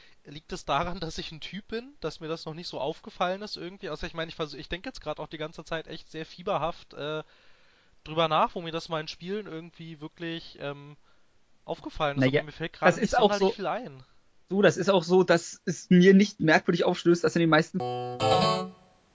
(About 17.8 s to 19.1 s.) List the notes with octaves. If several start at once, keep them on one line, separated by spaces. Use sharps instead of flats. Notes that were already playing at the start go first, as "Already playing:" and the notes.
Already playing: B2
A2 C3
D#3 F#3
F#3 A3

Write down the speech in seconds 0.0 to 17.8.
liegt es daran, dass ich ein Typ bin, dass mir das noch nicht so aufgefallen ist irgendwie? Also ich meine, ich, versuch- ich denke jetzt gerade auch die ganze Zeit echt sehr fieberhaft äh, drüber nach, wo mir das mal in Spielen irgendwie wirklich ähm, aufgefallen ist. Naja, mir fällt gerade das nicht ist auch so- viel ein. So, das ist auch so, dass es mir nicht merkwürdig aufstößt, dass in den meisten